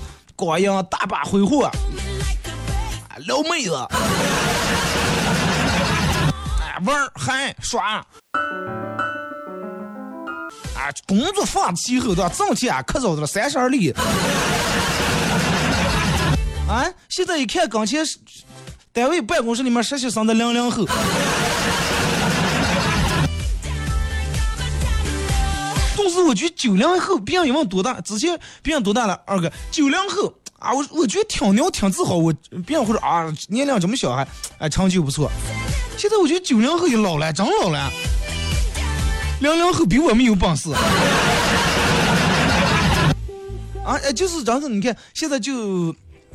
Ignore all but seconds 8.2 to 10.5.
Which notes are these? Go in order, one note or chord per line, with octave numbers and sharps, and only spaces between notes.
D4 E6 F#6
F#3
A2
D4
D4 E6 F#6
D4
D4
F#3
G#3
G#3
C4
E4
E4 D#6 F6